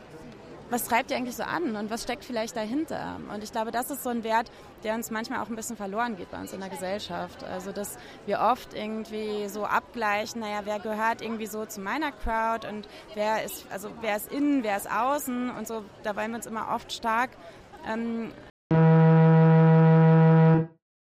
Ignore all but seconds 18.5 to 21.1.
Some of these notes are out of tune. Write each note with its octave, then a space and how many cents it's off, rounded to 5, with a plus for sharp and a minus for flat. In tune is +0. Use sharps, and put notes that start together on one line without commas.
E3 -35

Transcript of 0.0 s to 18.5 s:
was treibt ihr eigentlich so an und was steckt vielleicht dahinter? Und ich glaube, das ist so ein Wert, der uns manchmal auch ein bisschen verloren geht bei uns in der Gesellschaft. Also, dass wir oft irgendwie so abgleichen, naja, wer gehört irgendwie so zu meiner Crowd und wer ist, also wer ist innen, wer ist außen und so, da wollen wir uns immer oft stark ähm,